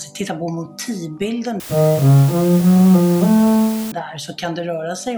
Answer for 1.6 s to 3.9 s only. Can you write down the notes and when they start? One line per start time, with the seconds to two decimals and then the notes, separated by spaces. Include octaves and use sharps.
1.71 D#3
2.02 C#3
2.32 F3
2.63 F#3
2.93 F3
3.23 A3